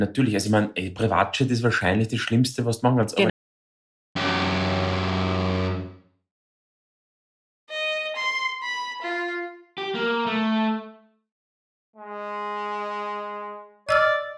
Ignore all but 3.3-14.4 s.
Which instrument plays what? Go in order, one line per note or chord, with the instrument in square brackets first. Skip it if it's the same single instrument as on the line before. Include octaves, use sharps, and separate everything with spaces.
[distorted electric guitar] F#2 G4
[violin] D#5
C6
B5
F4
[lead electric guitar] G4
A#3
A3
[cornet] G#3
[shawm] D5 [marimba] D#5 E6 F6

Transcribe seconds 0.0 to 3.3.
natürlich, also ich meine, Privatjet ist wahrscheinlich das Schlimmste, was du machen kannst, genau.